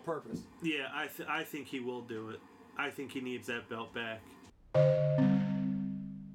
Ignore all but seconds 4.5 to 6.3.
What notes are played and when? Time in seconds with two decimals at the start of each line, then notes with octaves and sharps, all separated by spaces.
4.74 D3 C5 D#5
5.18 G3 C4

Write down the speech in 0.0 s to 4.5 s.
purpose. Yeah, I th- I think he will do it. I think he needs that belt back.